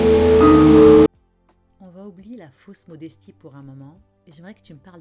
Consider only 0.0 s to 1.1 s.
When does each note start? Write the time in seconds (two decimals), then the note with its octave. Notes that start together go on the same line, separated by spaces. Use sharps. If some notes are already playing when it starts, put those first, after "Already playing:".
Already playing: E2 A3
0.14 A3
0.40 D#3 D#6
0.67 A3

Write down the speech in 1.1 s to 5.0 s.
On va oublier la fausse modestie pour un moment et j'aimerais que tu me parles